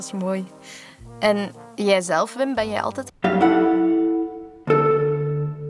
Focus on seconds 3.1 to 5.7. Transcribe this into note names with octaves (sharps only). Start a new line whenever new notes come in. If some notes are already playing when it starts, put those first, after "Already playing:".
F#2 G4 F5
E4 A4 F#5
D2 A4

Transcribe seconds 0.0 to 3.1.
is mooi. En jijzelf, Wim, ben jij altijd